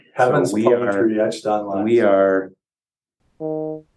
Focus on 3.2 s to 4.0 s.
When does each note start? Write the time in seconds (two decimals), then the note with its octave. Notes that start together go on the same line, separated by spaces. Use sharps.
3.41 D#3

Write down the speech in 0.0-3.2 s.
Heaven's So we poetry etched on lives. We are